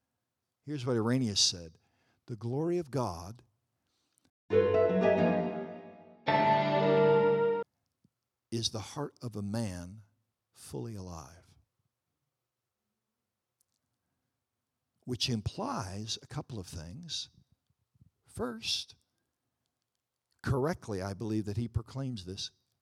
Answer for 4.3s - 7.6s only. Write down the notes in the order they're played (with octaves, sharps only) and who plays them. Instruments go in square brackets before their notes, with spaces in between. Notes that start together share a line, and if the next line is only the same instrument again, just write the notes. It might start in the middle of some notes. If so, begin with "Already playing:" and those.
[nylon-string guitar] F4 F#4 A4 B4 C#5
E5
F#3
G4 B4 C#5 D#5 E5 G#5
E3 F3 A#3 C#4 D#4
[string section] A2 G3 D4 [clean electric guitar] D3 E5 A5
[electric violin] A#4